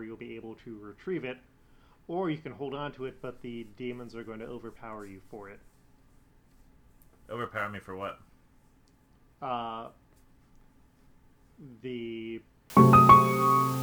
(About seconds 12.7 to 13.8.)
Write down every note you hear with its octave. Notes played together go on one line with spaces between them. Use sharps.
C3 F#3 A3 C#6
D#6
C#6